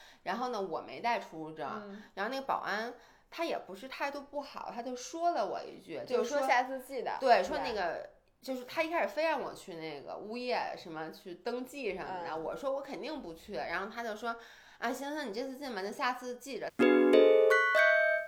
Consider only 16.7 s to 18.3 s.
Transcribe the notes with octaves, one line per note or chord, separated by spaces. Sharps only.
B3 D4 F#4 G#4 B4
G#4 A4 C5 D#5
C#6 F#6 B6
D#5 E5 G6 C#7